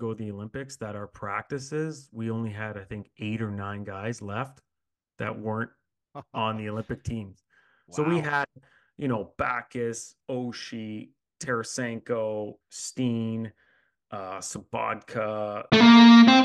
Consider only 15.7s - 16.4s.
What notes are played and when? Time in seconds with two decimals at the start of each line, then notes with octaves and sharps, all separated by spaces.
15.73 A3
15.80 A#3
16.28 C4